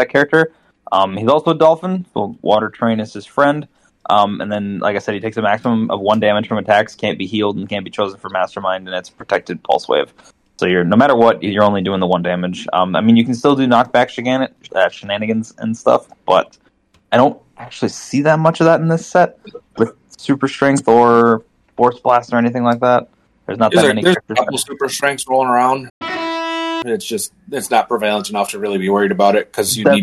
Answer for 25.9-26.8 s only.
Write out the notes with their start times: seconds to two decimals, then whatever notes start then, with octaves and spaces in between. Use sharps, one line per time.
26.02 E4
26.09 F#4
26.16 E4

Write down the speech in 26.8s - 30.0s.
It's just it's not prevalent enough to really be worried about it because you That's-